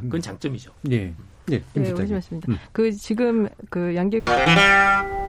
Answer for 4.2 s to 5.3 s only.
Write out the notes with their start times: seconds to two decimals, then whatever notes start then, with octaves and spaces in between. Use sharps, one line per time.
4.27 A#2
4.37 C3
4.46 E3
4.56 G3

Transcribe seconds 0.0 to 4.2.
그건 장점이죠. 예. 네, 네, 말씀하십니다. 음. 그 지금 그 양기호